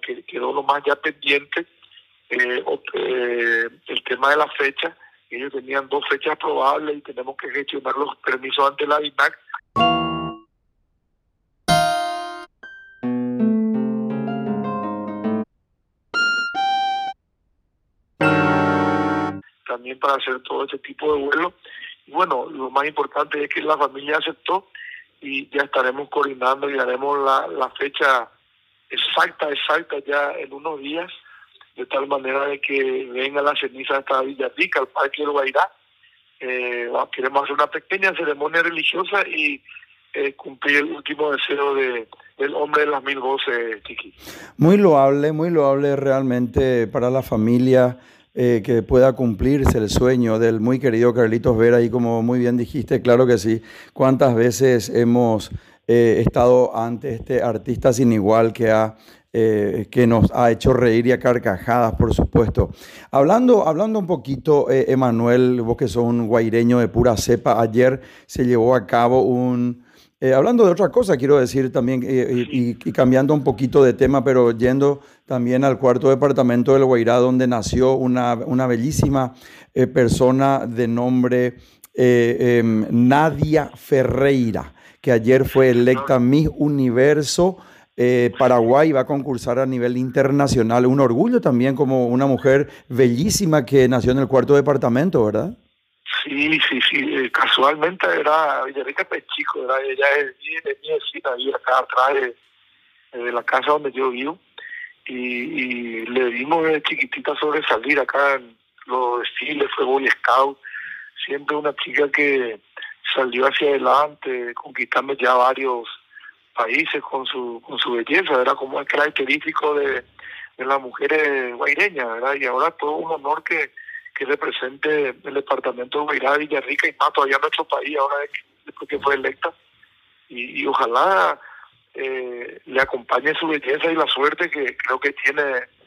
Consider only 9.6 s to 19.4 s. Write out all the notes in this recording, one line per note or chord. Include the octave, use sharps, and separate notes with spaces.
D#2 E3 F5 C#6 F7
D#4 F4
G6
B2
A3
C3
C#3
F5
G#2
C5
D#4
D#4
A2
F6
G5
G2 D#3 F#4 A4 C#5 F6 E7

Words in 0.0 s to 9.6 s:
Que quedó lo más ya pendiente eh, eh, el tema de la fecha. Ellos tenían dos fechas probables y tenemos que gestionar los permisos ante la INAC